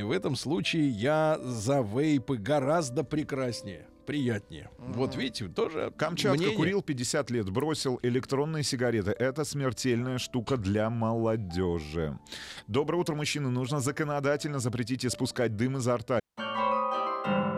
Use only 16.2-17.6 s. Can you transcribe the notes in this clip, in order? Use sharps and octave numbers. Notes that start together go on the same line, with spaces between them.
A2 D5 C#6 F6 G6
C5 C#5 G5 G#5 B5 C#6
D#6
E4 G4 D5 D#5 G5
C6
E2 G#2 D3 G3 C5 F6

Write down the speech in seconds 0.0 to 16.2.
В этом случае я за вейпы гораздо прекраснее, приятнее. Вот видите, тоже Камчатка мнение. курил 50 лет, бросил электронные сигареты. Это смертельная штука для молодежи. Доброе утро, мужчины. Нужно законодательно запретить испускать дым изо рта.